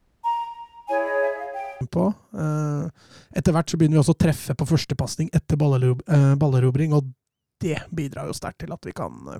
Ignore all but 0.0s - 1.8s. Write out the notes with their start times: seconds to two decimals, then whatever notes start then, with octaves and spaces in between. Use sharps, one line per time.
0.23 A#5
0.89 E4 G#4 C#5 G#5
1.05 D#5
1.21 E5
1.37 F5
1.54 G5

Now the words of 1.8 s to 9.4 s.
innpå. Eh, etter hvert så begynner vi også å treffe på førstepasning etter eh, ballerobring, og det bidrar jo sterkt til at vi kan